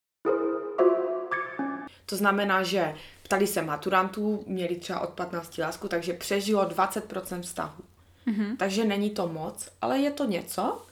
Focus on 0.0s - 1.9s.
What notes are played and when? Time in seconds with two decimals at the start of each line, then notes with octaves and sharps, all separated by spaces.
0.25 E4 G#4 A#4 C5
0.78 F4 F#4 C5 E5 D6
1.32 D6 G#6 A6 C#7
1.59 C#4